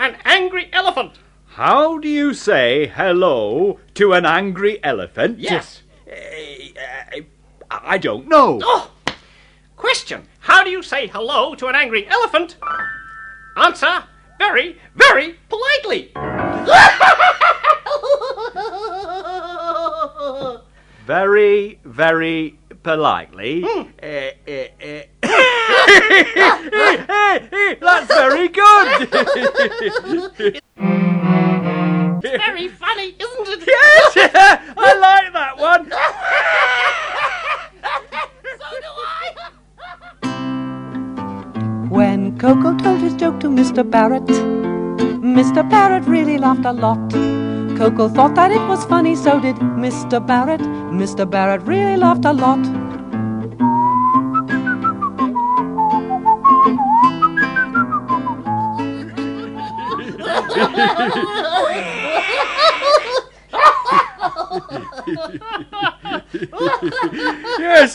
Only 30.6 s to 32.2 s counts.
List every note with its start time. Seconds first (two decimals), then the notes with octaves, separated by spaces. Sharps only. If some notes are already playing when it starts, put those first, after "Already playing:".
30.79 F3 G3
31.20 E3 F#3
31.61 D#3 F3